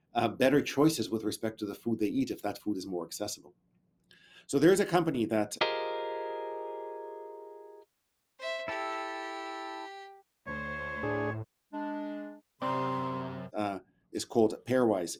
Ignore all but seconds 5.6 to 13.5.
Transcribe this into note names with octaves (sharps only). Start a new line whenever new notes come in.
F4 G4 G#4 A#4 C5 D#5
C5 E5
E4 G4 A4
D2 C5 C#5
A2 D4 G#4
G#3 D4
B1 F#2 C3 C4 D5 C6